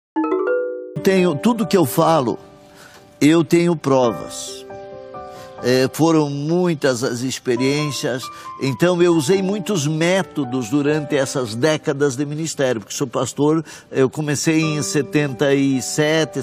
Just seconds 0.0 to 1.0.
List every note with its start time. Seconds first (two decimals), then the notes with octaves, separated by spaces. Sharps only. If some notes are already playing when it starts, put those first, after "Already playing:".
0.16 D#4
0.24 A#4
0.31 F#4
0.39 G#4
0.47 B4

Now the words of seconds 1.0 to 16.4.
tenho tudo que eu falo, eu tenho provas. É, foram muitas as experiências, então eu usei muitos métodos durante essas décadas de ministério, porque sou pastor, eu comecei em 77,